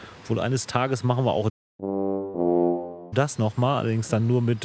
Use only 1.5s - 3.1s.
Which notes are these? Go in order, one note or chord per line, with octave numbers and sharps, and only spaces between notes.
G2
F2